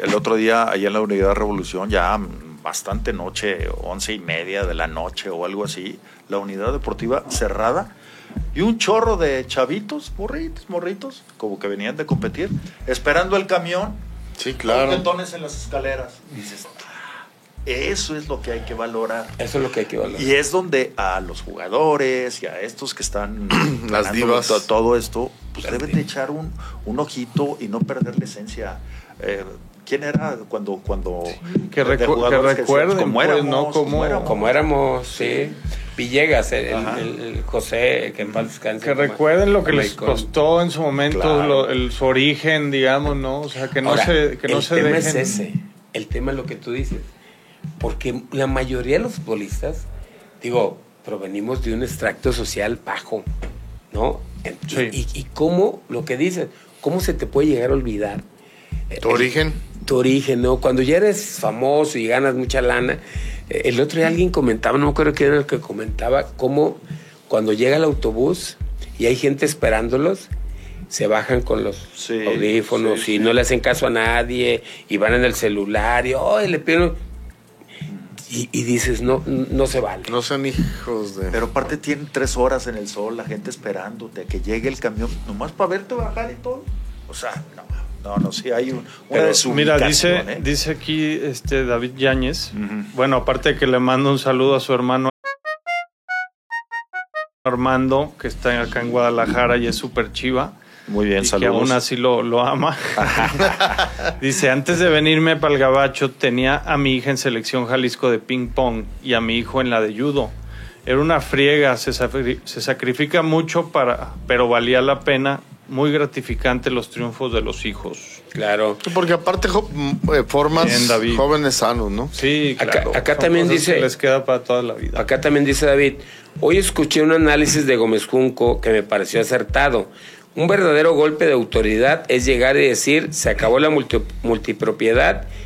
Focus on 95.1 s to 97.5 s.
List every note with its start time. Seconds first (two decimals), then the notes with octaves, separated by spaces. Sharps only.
95.25 C#5
95.46 D#5
95.67 F5
96.09 F#5
96.51 A#5
96.72 A#5
96.94 F#5
97.15 D#5